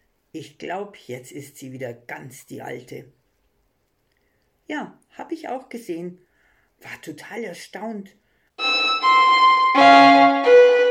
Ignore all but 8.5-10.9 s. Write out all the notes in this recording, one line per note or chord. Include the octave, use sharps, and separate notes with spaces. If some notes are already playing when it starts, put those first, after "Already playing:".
E6
C6
C#4 F5
B4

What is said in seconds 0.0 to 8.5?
Ich glaub, jetzt ist sie wieder ganz die Alte. Ja, hab ich auch gesehen. War total erstaunt.